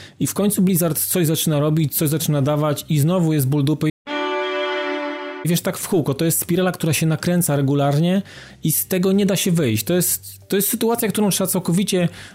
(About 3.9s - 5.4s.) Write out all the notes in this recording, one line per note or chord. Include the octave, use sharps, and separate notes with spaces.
D4 E4 F#4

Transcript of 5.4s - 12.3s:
i wiesz, tak w kółko. To jest spirala, która się nakręca regularnie i z tego nie da się wyjść. To jest, to jest sytuacja, którą trzeba całkowicie